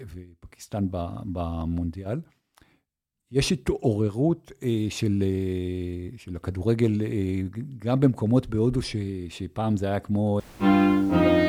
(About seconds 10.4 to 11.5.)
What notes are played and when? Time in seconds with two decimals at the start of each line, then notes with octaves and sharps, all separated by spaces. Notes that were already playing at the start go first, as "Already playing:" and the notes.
10.61 G2 G3 F4
11.11 F2 F3 D#4